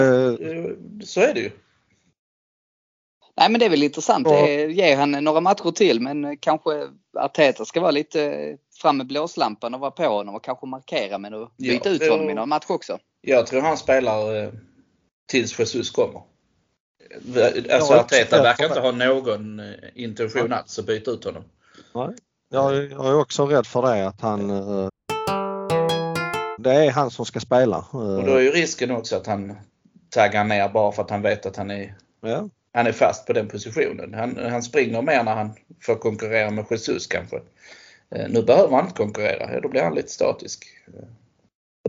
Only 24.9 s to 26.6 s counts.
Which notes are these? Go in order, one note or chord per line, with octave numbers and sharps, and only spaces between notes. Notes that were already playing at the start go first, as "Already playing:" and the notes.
A4
G3
E3
G#5
F4
A4